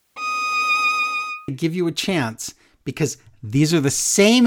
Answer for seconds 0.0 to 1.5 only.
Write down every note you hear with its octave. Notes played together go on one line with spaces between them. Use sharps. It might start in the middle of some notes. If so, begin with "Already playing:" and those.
D#6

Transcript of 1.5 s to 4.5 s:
give you a chance because these are the same